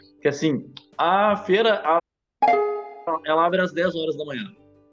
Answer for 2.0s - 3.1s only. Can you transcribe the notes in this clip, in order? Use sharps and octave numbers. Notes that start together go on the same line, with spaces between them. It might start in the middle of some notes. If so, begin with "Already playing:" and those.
G#5
F5
G#4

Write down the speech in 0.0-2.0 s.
que assim, a feira,